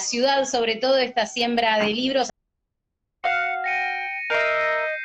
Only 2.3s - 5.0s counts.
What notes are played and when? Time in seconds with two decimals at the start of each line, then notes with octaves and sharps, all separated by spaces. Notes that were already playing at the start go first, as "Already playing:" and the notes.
3.24 F#4 F5 C#7
3.64 G5 A#6 C#7 D#7
4.30 A#4 D#5 E5 G6 C7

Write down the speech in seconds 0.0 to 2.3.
ciudad, sobre todo esta siembra de libros,